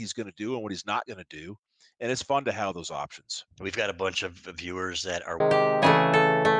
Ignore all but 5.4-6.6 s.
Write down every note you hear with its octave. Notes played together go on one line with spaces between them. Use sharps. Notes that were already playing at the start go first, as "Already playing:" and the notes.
Already playing: C3 D#3 G#3
G4
C#3 E3 A3 G#4
A4
A3